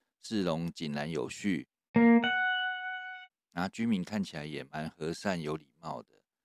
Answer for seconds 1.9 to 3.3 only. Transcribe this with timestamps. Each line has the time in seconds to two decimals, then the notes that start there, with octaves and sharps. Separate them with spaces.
1.96 A#3
2.24 F#5